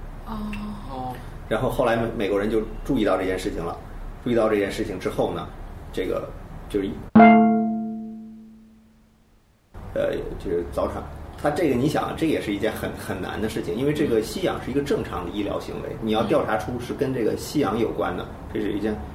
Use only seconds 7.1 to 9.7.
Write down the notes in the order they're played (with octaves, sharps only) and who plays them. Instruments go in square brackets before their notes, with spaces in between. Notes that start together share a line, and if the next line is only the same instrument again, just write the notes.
[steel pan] A3 F5